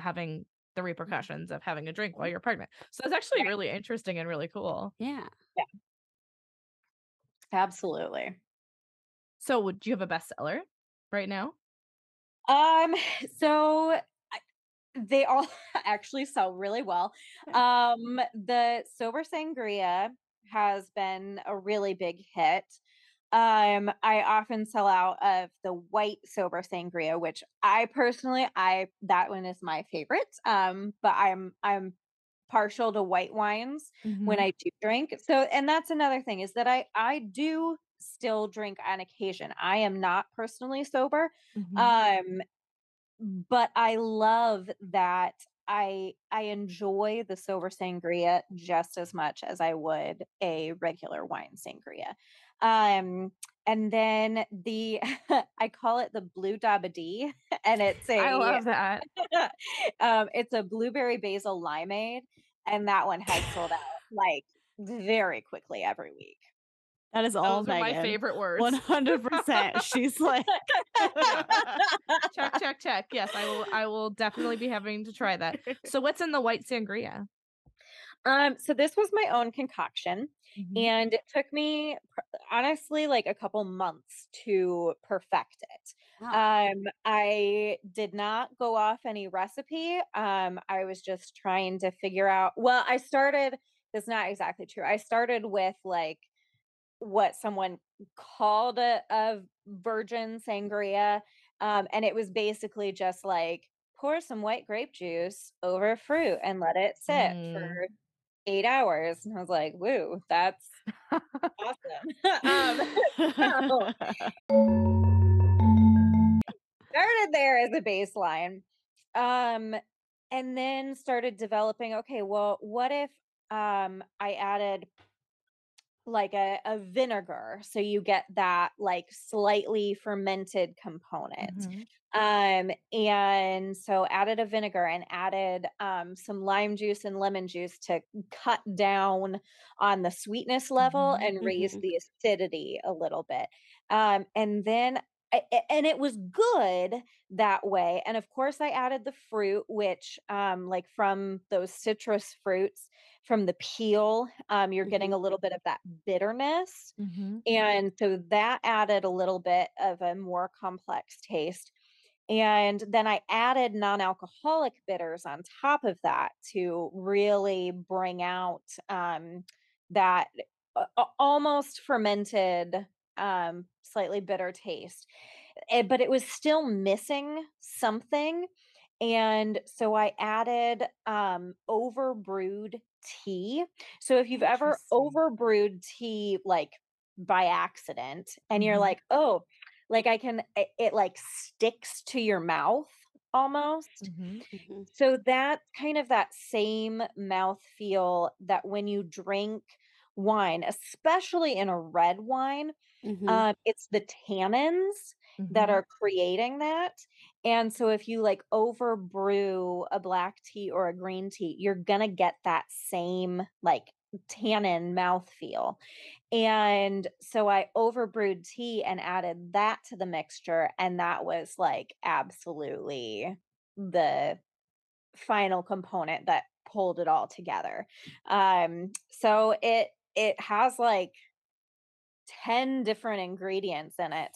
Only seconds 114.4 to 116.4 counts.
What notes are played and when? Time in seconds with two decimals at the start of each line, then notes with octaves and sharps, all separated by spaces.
114.49 A3 C#5
114.68 F#2
114.85 F#2
115.04 F#2
115.22 F#2
115.41 F#2
115.60 A3
115.77 A3
115.96 E3
116.14 A3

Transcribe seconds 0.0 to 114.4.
having the repercussions of having a drink while you're pregnant. So it's actually really interesting and really cool. Yeah. Yeah. Absolutely. So would you have a bestseller right now? Um, so they all actually sell really well. Um, the Sober Sangria has been a really big hit. Um, I often sell out of the white sober sangria, which I personally, I that one is my favorite. Um, but I'm I'm partial to white wines when I do drink. So, and that's another thing is that I I do still drink on occasion. I am not personally sober. Mhm. Um, but I love that I I enjoy the sober sangria just as much as I would a regular wine sangria. Um, and then the I call it the blue dabadi, and it's a I love that. um, it's a blueberry basil limeade, and that one has sold out like very quickly every week. That is all Those are my favorite words. One hundred percent. She's like, check, check, check. Yes, I will. I will definitely be having to try that. So, what's in the white sangria? Um, so this was my own concoction. Mm-hmm. and it took me honestly like a couple months to perfect it wow. um i did not go off any recipe um i was just trying to figure out well i started that's not exactly true i started with like what someone called a, a virgin sangria um and it was basically just like pour some white grape juice over fruit and let it sit Mm. for eight hours and i was like woo that's awesome. Um so-